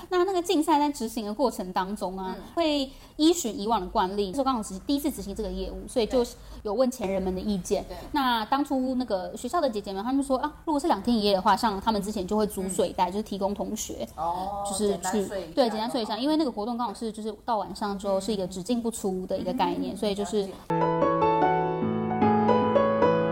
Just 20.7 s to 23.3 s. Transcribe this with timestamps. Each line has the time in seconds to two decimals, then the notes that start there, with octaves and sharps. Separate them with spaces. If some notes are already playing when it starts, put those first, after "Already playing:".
Already playing: E3 A4 A5
20.81 B4 B5
21.02 E3 C#5 C#6
21.21 A4 A5
21.42 E3 F#4 F#5
21.82 A2
22.10 F#5
22.21 A2 G#4 G#5
22.48 B4 B5
22.62 A2
22.75 C#5 C#6
23.02 E3 B4 B5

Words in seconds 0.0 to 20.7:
那那个竞赛在执行的过程当中啊，嗯、会依循以往的惯例，就刚好是第一次执行这个业务，所以就有问前人们的意见。那当初那个学校的姐姐们，他们说啊，如果是两天一夜的话，像他们之前就会租水袋，嗯、就是提供同学哦，就是去对简单睡一下，因为那个活动刚好是就是到晚上之后是一个只进不出的一个概念，嗯、所以就是。